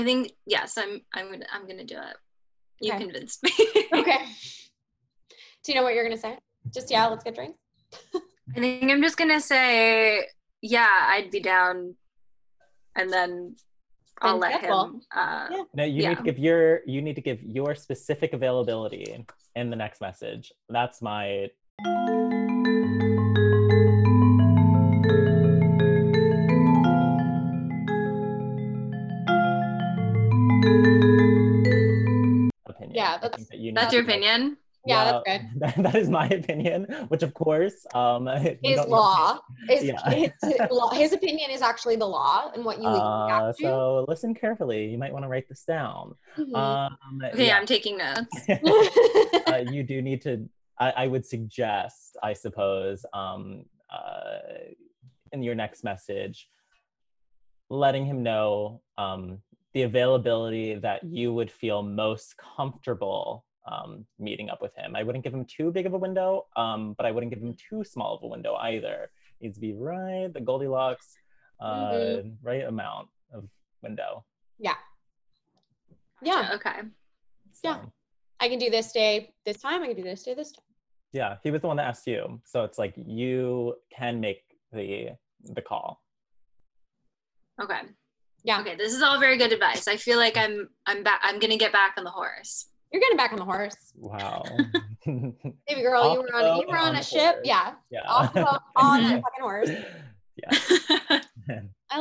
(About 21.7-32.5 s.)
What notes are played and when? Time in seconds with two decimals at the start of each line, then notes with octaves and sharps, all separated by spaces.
21.79 G#3
21.85 F4 F5
21.96 B3
22.07 A4
22.14 B3
22.31 G#3 A4
22.49 B3
22.65 G#3 A4
22.83 G#2
23.00 G#3 A4
23.18 G#2
23.35 G#2 G#4
23.53 G#2
23.70 G#3 A4
23.87 G#2
24.05 B3
24.22 G#2
24.39 E3
24.57 A3
24.74 C3
24.93 A3
25.04 A4
25.09 C3 G#4
25.26 E3
25.44 C3
25.62 A3
25.79 C3 G#4
25.96 A3
26.14 A3 A4
26.32 E3
26.48 A3 B3 B4
26.66 C3 A5
26.75 G#5
26.84 C3 F4 F5
27.01 C3
27.19 F3
27.36 C3
27.53 C3
27.70 G#3
27.88 G#3 G#4 G#5
28.06 C3
28.23 C3
28.40 C3
28.58 G#3
28.75 C3
28.92 F3
29.10 F3
29.27 G#3 F4 F5
29.44 C3
29.62 F3
29.80 F3
29.98 A2
30.15 A2
30.31 B3
30.50 G#3
30.63 A4
30.66 B3 G#4
30.84 A2 A4
31.02 B3 G#4
31.19 G#3 A4
31.37 A2
31.54 A2
31.65 B4
31.71 A2 A4
31.89 A2
32.07 B3
32.24 B3